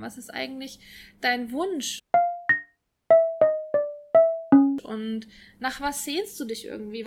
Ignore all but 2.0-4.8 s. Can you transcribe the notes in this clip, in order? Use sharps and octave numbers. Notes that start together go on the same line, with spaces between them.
F5
A#6
E5
D#5
D5
E5
C#4